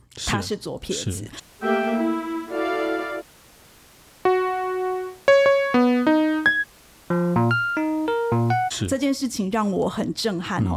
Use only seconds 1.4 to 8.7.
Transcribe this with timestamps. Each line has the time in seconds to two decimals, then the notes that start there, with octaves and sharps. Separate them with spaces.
1.62 A3 A#3 G4 E5 G5
1.95 E4
2.51 E4 F#4 A4 D5 F5
4.25 F#4
5.28 C#5
5.46 C#5
5.74 B3
6.07 D#4
6.46 G#6
7.10 F3
7.36 A#2
7.51 F6
7.77 D#4
8.08 A#4
8.32 A#2
8.50 F#5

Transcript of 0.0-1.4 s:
他是。左撇子，